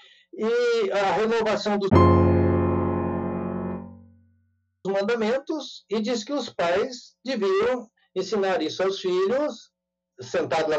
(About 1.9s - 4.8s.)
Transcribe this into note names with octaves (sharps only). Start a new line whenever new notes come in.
F#1 F#2 F3 C6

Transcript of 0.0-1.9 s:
e a renovação dos